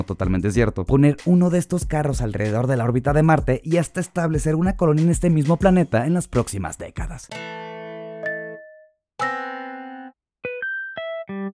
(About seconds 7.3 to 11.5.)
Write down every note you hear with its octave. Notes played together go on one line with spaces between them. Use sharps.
E3 A3
D#5 A6
B3 C4 G#5 E6 A#6
B4
G6
E5
G3